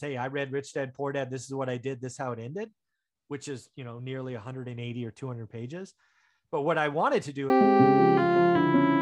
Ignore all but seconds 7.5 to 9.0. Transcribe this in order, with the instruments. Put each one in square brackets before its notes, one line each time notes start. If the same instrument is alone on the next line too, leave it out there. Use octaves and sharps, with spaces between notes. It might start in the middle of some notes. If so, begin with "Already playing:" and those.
Already playing: [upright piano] C4 [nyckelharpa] G4
[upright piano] G#3
C#3
F3
[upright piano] F3 [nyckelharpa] F4
[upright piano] F3
[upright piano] D3 [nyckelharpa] E4
[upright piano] C#4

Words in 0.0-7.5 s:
hey i read rich dad poor dad this is what i did this is how it ended which is you know nearly 180 or 200 pages. But what i wanted to do